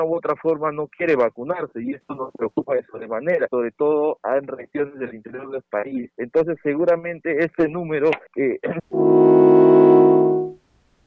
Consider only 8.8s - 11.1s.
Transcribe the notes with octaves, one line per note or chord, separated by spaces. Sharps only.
D#3 A3 C4 E4 F#4